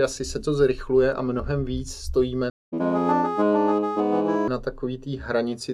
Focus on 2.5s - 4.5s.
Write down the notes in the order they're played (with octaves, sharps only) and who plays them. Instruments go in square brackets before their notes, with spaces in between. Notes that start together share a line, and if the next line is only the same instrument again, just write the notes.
[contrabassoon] E2
[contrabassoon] F2 [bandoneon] G#3
[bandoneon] G#4
D4
G#4
[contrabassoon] G#2 [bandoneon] G#3
[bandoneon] D4
G#4
G#4
[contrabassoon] G#2 [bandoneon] B3
[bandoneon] E3
E4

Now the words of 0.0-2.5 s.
asi se to zrychluje a mnohem víc stojíme